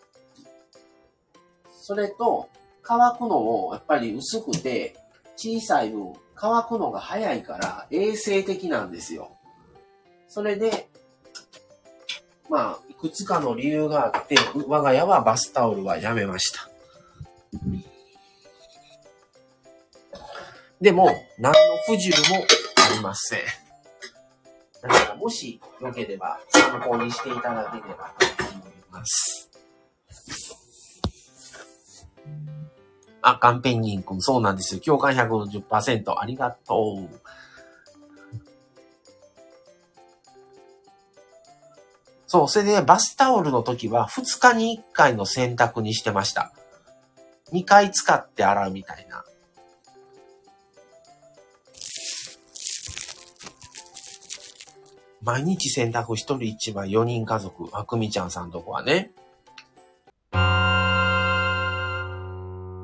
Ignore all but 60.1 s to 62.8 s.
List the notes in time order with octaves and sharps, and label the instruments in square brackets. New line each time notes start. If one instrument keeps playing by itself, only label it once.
[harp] F#2 [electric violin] C5 F6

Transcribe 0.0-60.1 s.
それと、乾くのもやっぱり薄くて小さい分乾くのが早いから衛生的なんですよ。それで、まあ、いくつかの理由があって、我が家はバスタオルはやめました。でも、何の不自由もありません。だから、もしよければ参考にしていただければと思います。あ、カンペンギン君、そうなんですよ。共感150%。ありがとう。そう、それで、バスタオルの時は2日に1回の洗濯にしてました。2回使って洗うみたいな。毎日洗濯1人1枚4人家族、あくみちゃんさんとこはね。